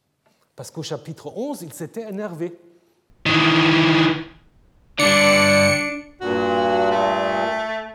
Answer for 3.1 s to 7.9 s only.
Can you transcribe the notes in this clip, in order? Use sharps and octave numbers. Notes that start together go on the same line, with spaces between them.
D#3 E3
G2 D3 D4 D5 C#7
G2 A#2 F#4
A3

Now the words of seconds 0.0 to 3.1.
Parce qu'au chapitre 11, il s'était énervé